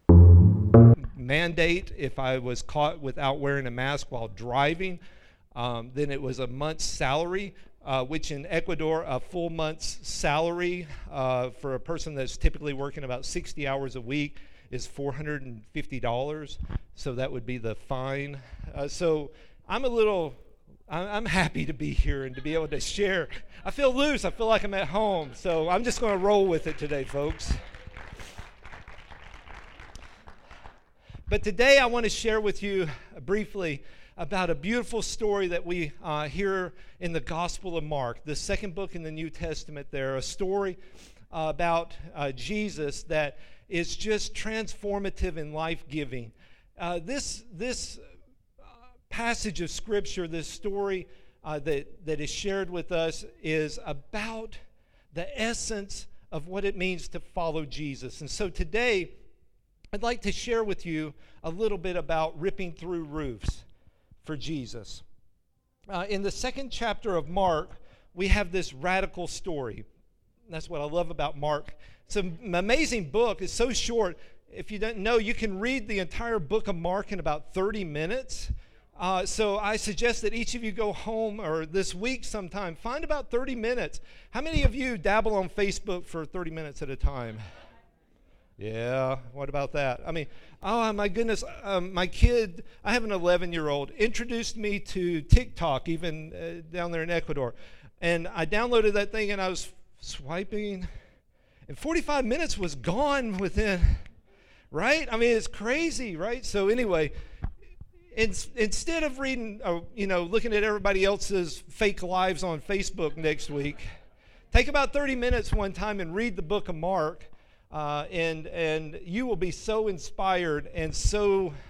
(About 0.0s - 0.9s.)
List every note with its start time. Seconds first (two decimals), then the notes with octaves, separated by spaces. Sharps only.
0.09 F2
0.41 G#2
0.74 A#2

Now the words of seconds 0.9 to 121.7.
mandate if I was caught without wearing a mask while driving. Um, then it was a month's salary, uh, which in Ecuador, a full month's salary uh, for a person that's typically working about 60 hours a week is $450. So that would be the fine. Uh, so I'm a little, I'm happy to be here and to be able to share. I feel loose. I feel like I'm at home. So I'm just going to roll with it today, folks. But today I want to share with you briefly about a beautiful story that we uh, hear in the Gospel of Mark, the second book in the New Testament there, a story uh, about uh, Jesus that is just transformative and life giving. Uh, this this uh, passage of Scripture, this story uh, that, that is shared with us, is about the essence of what it means to follow Jesus. And so today, I'd like to share with you a little bit about ripping through roofs for Jesus. Uh, in the second chapter of Mark, we have this radical story. That's what I love about Mark. It's an amazing book. It's so short. If you don't know, you can read the entire book of Mark in about 30 minutes. Uh, so I suggest that each of you go home or this week sometime, find about 30 minutes. How many of you dabble on Facebook for 30 minutes at a time? Yeah, what about that? I mean, oh my goodness, um, my kid, I have an 11 year old, introduced me to TikTok, even uh, down there in Ecuador. And I downloaded that thing and I was swiping, and 45 minutes was gone within, right? I mean, it's crazy, right? So, anyway, in, instead of reading, uh, you know, looking at everybody else's fake lives on Facebook next week, take about 30 minutes one time and read the book of Mark. Uh, and and you will be so inspired and so